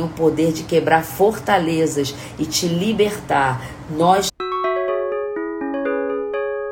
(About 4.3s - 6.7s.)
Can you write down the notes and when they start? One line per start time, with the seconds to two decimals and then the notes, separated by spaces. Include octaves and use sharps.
4.40 F#4 E6
4.52 C#6
4.64 F#4 E5
4.76 C#5
4.88 G#4 C#5
5.12 G#4
5.36 E4
5.61 C#4
5.74 C#5
5.85 G#4 B4
6.10 G#4
6.34 G#4 C#5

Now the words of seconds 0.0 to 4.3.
o poder de quebrar fortalezas e te libertar. Nós